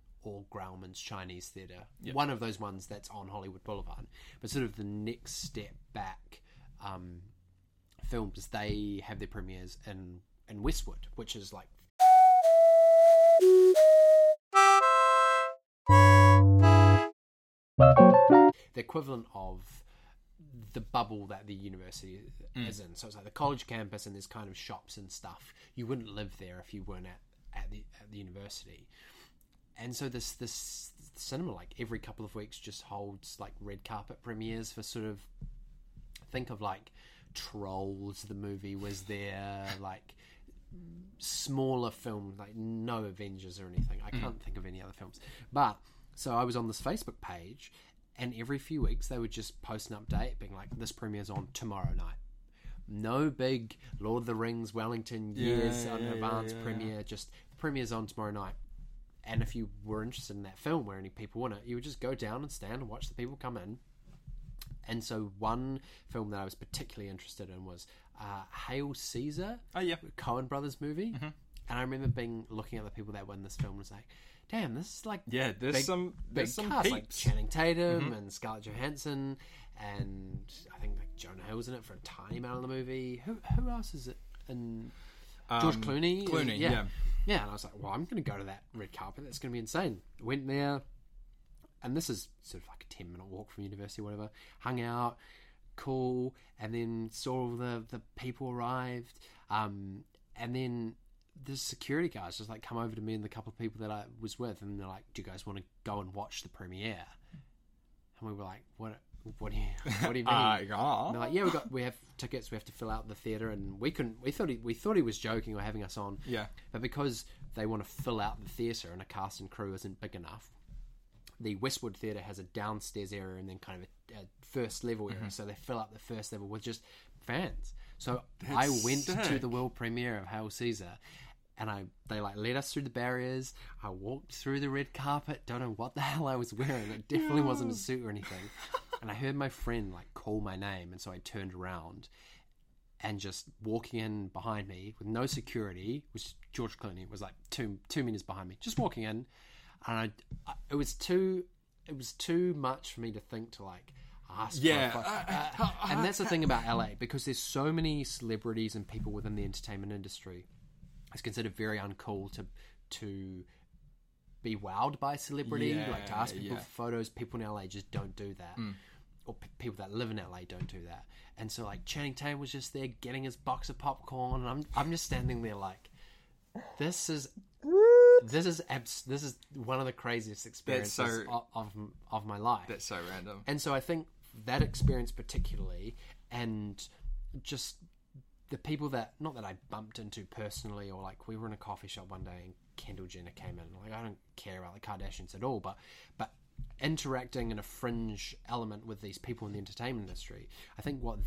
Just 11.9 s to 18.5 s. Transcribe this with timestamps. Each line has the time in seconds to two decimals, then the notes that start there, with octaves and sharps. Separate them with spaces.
12.00 F#5
12.43 E5
13.41 F#4
13.75 D#5
14.55 G4 E6
14.81 C5 E5
15.89 G2 C#5 B5
16.62 E4 G#4
17.78 D2 C3 C#5 D#5 F5 E6
17.96 F#3 A#3 C5 C#5 G5 C#6
18.12 C5 C#5 A5
18.30 D4 F#4 F5 A#5